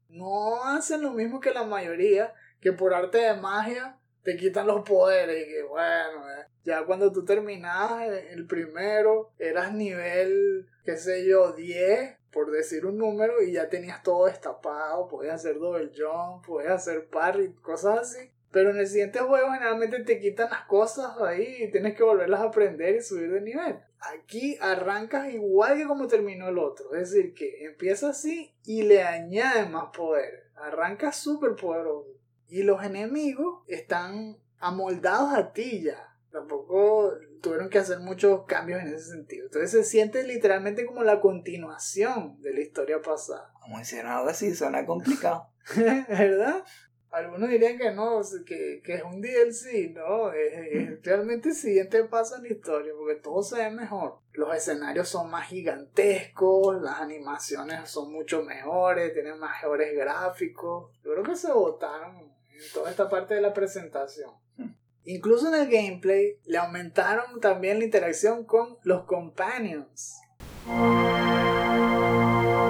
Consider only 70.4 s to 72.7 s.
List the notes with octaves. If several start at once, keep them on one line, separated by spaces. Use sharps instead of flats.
A#2 F3 A#3 C6